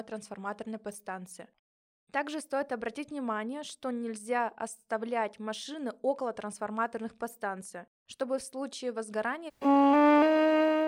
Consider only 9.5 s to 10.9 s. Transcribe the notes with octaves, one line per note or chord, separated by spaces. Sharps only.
C#4
D4
D#4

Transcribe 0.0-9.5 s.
трансформаторной подстанции. Также стоит обратить внимание, что нельзя оставлять машины около трансформаторных подстанций, чтобы в случае возгорания